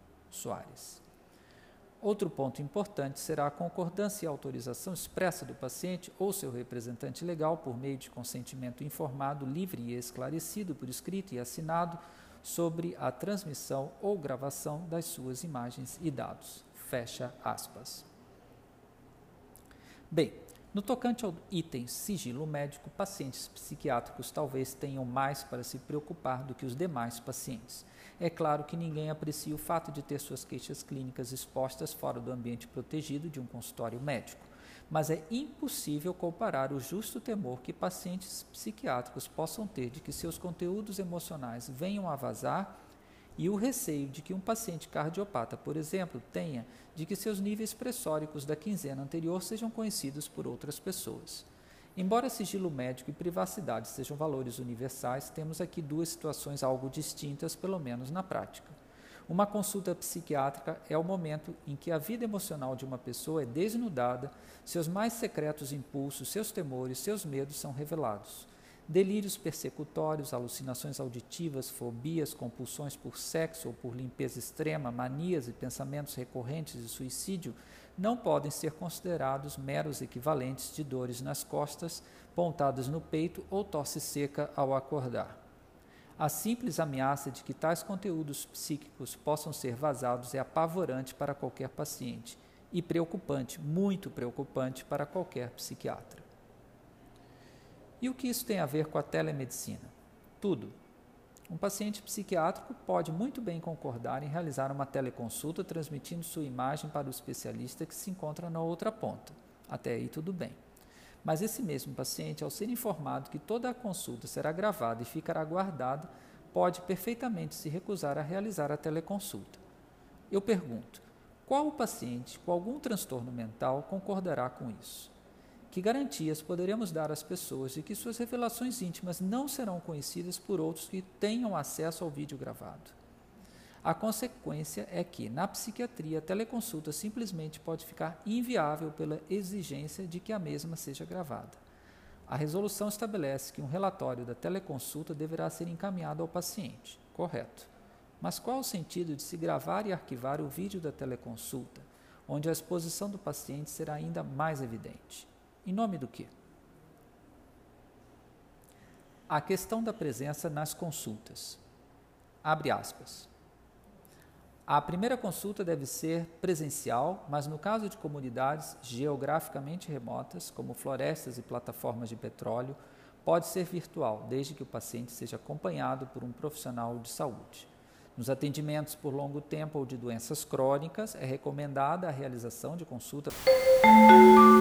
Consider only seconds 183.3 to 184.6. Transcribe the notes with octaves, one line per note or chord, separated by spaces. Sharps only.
C5
A3
A3 F#4
D6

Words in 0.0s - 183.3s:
Soares. Outro ponto importante será a concordância e autorização expressa do paciente ou seu representante legal por meio de consentimento informado, livre e esclarecido por escrito e assinado sobre a transmissão ou gravação das suas imagens e dados. Fecha aspas. Bem, no tocante ao item sigilo médico, pacientes psiquiátricos talvez tenham mais para se preocupar do que os demais pacientes. É claro que ninguém aprecia o fato de ter suas queixas clínicas expostas fora do ambiente protegido de um consultório médico mas é impossível comparar o justo temor que pacientes psiquiátricos possam ter de que seus conteúdos emocionais venham a vazar e o receio de que um paciente cardiopata, por exemplo, tenha de que seus níveis pressóricos da quinzena anterior sejam conhecidos por outras pessoas. Embora sigilo médico e privacidade sejam valores universais, temos aqui duas situações algo distintas, pelo menos na prática. Uma consulta psiquiátrica é o momento em que a vida emocional de uma pessoa é desnudada, seus mais secretos impulsos, seus temores, seus medos são revelados. Delírios persecutórios, alucinações auditivas, fobias, compulsões por sexo ou por limpeza extrema, manias e pensamentos recorrentes de suicídio não podem ser considerados meros equivalentes de dores nas costas, pontadas no peito ou tosse seca ao acordar. A simples ameaça de que tais conteúdos psíquicos possam ser vazados é apavorante para qualquer paciente e preocupante, muito preocupante para qualquer psiquiatra. E o que isso tem a ver com a telemedicina? Tudo. Um paciente psiquiátrico pode muito bem concordar em realizar uma teleconsulta transmitindo sua imagem para o especialista que se encontra na outra ponta. Até aí tudo bem. Mas esse mesmo paciente, ao ser informado que toda a consulta será gravada e ficará guardada, pode perfeitamente se recusar a realizar a teleconsulta. Eu pergunto: qual paciente com algum transtorno mental concordará com isso? Que garantias poderemos dar às pessoas de que suas revelações íntimas não serão conhecidas por outros que tenham acesso ao vídeo gravado? A consequência é que, na psiquiatria, a teleconsulta simplesmente pode ficar inviável pela exigência de que a mesma seja gravada. A resolução estabelece que um relatório da teleconsulta deverá ser encaminhado ao paciente. Correto. Mas qual o sentido de se gravar e arquivar o vídeo da teleconsulta, onde a exposição do paciente será ainda mais evidente? Em nome do quê? A questão da presença nas consultas. Abre aspas. A primeira consulta deve ser presencial, mas no caso de comunidades geograficamente remotas, como florestas e plataformas de petróleo, pode ser virtual, desde que o paciente seja acompanhado por um profissional de saúde. Nos atendimentos por longo tempo ou de doenças crônicas, é recomendada a realização de consulta